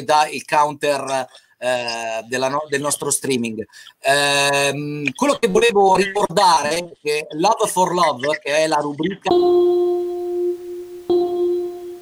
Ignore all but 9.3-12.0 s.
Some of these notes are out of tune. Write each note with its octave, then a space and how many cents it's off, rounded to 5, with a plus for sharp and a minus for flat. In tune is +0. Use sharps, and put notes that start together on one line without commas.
F4 +20
F4 +15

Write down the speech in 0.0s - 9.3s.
dà il counter eh, no- del nostro streaming. Eh, quello che volevo ricordare è che Love for Love, che è la rubrica